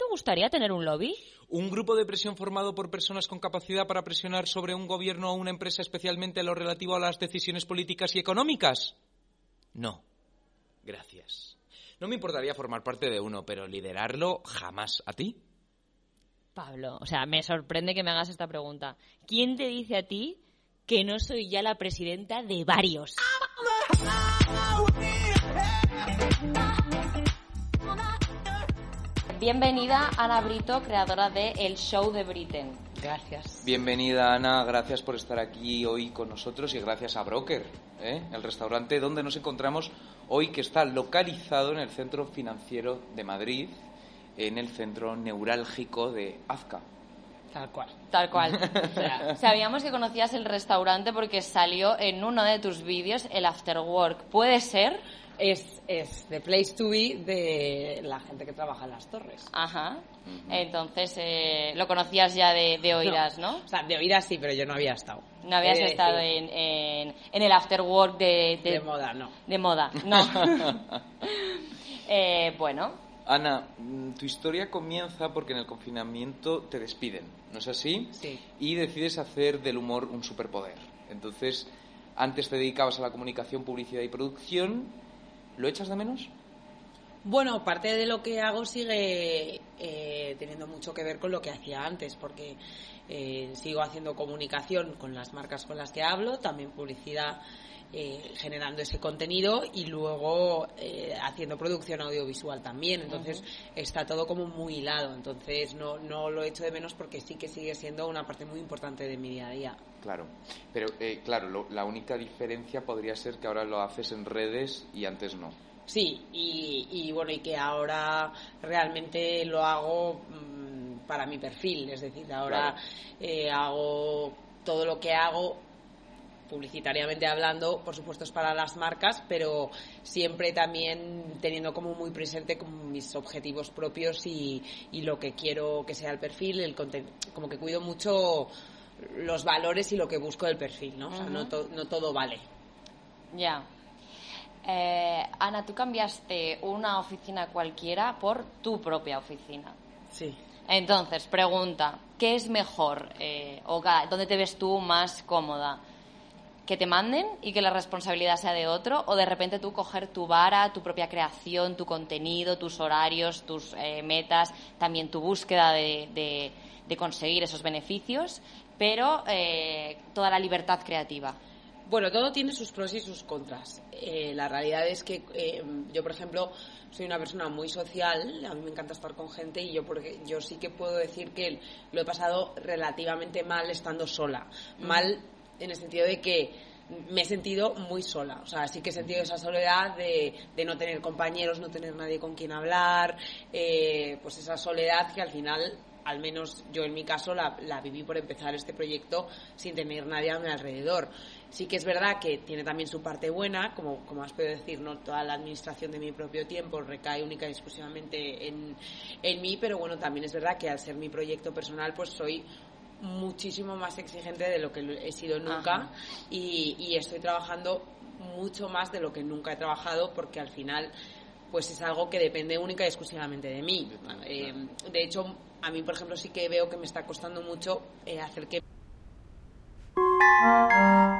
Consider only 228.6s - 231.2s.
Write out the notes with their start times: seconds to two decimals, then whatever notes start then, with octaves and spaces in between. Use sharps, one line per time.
229.97 F#4 C6
230.20 G#5 A6 B6
230.42 A#3
230.70 G3 A#5 G#6 C7